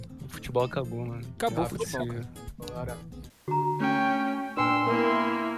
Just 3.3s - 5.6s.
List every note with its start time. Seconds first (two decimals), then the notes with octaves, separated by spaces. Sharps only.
3.48 D3 F#4 A#5
3.80 A3 C#4 G5
4.57 A#2 D4 B4 G5 G#5 C6 E6
4.87 A#3 B3 E4 A#4 E5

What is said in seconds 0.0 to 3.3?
Que... O futebol acabou, mano. Acabou o futebol, cara.